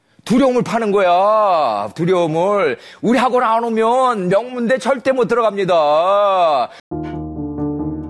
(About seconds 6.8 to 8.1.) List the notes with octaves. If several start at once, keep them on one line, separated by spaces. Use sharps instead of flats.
D#2 F4
D#2
D3
D3
D#2